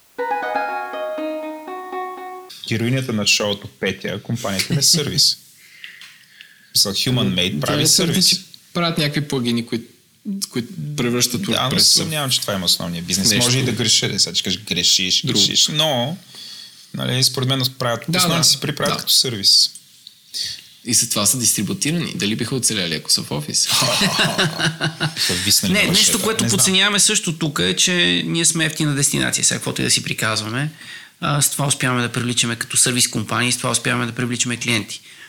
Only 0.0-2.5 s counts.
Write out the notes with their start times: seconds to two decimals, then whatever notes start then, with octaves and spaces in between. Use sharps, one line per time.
0.18 B4 A#5
0.31 G#5
0.42 D#5 F#5
0.55 F5 G#5
0.68 F#4
0.93 D#5
1.18 D#4
1.43 D#4
1.67 F#4
1.92 F#4
2.17 F#4